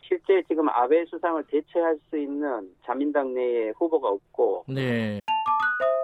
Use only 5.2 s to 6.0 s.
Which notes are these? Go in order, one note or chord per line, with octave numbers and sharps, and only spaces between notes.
A5 F7
A5 D6
D#6 F#6
C5 E5 D#6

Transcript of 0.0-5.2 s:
실제 지금 아베 수상을 대체할 수 있는 자민당 내에 후보가 없고 네.